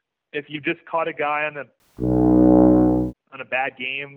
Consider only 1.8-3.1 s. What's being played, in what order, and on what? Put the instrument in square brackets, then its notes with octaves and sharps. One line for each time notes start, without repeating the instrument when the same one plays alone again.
[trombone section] B1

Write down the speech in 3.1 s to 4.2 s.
on a bad game.